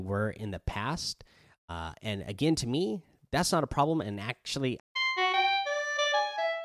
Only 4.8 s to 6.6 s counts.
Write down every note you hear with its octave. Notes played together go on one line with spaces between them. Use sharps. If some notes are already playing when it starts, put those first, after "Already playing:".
C6
F#4
G5
D5
D5
G#5
E5